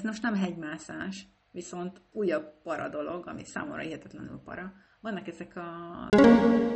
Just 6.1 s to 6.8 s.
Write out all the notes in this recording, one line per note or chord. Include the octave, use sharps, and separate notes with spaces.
G#3
C#4
A#3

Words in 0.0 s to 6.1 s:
most nem hegymászás, viszont újabb para dolog, ami számomra hihetetlenül para. Vannak ezek a